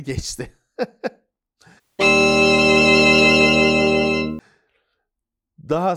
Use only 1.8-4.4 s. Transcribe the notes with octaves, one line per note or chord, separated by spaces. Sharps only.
D#2 G3 C6 E6 F6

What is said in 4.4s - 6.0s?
Daha